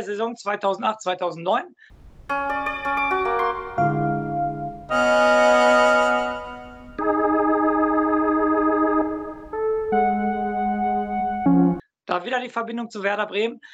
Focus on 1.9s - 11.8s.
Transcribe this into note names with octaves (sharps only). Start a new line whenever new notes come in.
C#4
D5
D5
C#4
D6
F#4
A#3
C6
D3 G#3 E4 F5
B3 C#4 F#4 D#5 F6
D#4 G#4
A4
G#3 F#5
F3 C#4